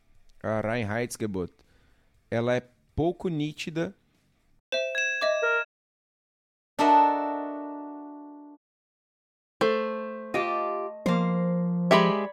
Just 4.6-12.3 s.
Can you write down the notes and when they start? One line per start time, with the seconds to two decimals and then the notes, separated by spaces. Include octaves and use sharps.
4.72 C5 E5 E7
4.95 G#6 E7
5.21 D#5 E5 D6
5.43 A#4
6.79 D4 F#4 A4 A#4 D#5 E5
9.61 A3 C5
10.34 F4 G4 D#5 A5
11.06 F3 A#3 C5
11.91 G#3 G4 C#5 D5 E5 B5